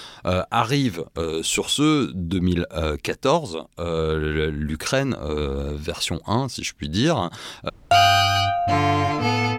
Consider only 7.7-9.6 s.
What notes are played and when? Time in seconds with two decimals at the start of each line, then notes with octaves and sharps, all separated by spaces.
7.91 G2 F5 G5 D#6 F#6
8.67 G2 D3 F4
9.21 A2 B3 A4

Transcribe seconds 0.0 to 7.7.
arrive sur ce 2014 l'Ukraine version 1, si je puis dire,